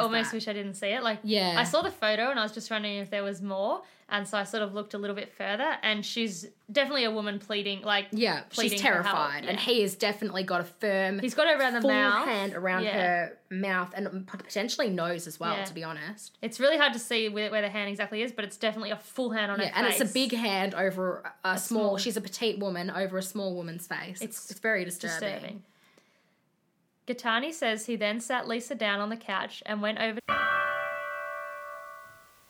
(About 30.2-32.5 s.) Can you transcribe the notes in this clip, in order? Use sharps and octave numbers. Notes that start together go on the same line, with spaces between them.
D5 E5 G5 C#6 F#6 B6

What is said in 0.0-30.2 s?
almost that. wish I didn't see it. Like Yeah. I saw the photo and I was just wondering if there was more, and so I sort of looked a little bit further, and she's definitely a woman pleading, like Yeah, pleading she's terrified, and he has definitely got a firm. He's got her around the full mouth. hand around Yeah. her mouth and potentially nose as well. Yeah. To be honest, It's really hard to see where, where the hand exactly is, but it's definitely a full hand on yeah, her and face. it's a big hand over a, a small, small- She's a petite woman over a small woman's face. It's It's very disturbing. disturbing. Gittany says he then sat Lisa down on the couch and went over